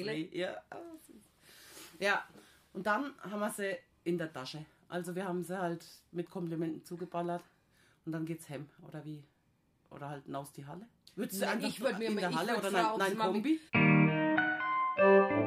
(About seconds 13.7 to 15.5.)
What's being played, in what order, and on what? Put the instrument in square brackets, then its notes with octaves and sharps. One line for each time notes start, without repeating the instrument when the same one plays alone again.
[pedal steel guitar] D#3 G3 A#3
D#4
F#5 F#6
C6
[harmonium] G3 D5 [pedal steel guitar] C5
[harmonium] A2 [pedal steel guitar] D4